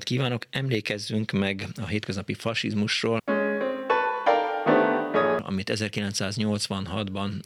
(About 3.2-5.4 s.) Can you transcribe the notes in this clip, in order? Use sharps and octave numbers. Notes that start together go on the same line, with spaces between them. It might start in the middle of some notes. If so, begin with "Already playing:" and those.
G#3 C#4
C4
B4 A5 C#6
A4 A#4 D5 F5 G5
D#3 A3 B3 D4 G4 C5
A#1 G#4 C#5 D#6